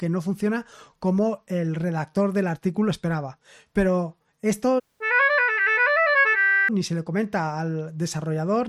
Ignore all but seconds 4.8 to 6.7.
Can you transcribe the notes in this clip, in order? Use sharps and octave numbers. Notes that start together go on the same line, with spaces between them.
A4
B4
C#5
D5
B4
A4
G4
A4
B4
D5
E5
D5
C#5
A4
G4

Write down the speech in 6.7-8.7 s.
ni se le comenta al desarrollador